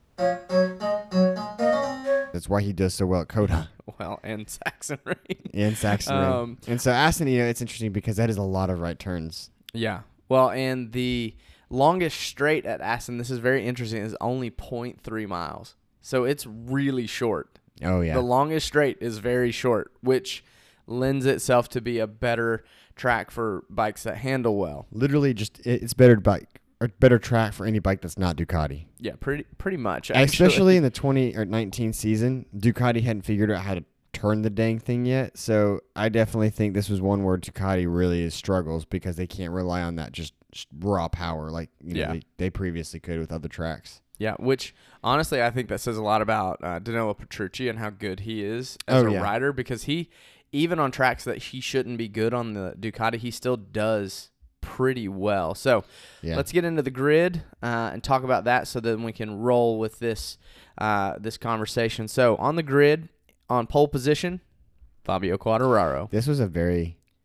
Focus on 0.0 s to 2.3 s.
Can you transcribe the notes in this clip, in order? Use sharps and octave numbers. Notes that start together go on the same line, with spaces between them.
F3 C#5
F#3 C#5
G#3 D#5
F#3 C#5
G#3
A#3 D#5
C#4
C4
C#5